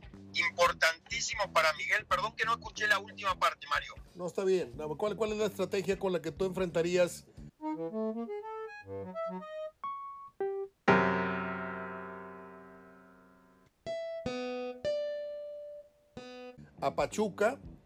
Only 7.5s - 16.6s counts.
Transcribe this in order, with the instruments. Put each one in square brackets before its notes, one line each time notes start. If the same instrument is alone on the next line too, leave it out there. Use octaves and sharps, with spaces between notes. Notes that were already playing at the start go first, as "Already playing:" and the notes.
[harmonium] D#4
E3
A3
A#3
G#4
A4
G#5
G2
F#3
E5
F#3
D#5
[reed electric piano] C#6
G4
[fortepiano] F#2 C3 A#4
[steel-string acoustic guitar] E5
B3
D5
B3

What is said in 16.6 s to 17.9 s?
a Pachuca?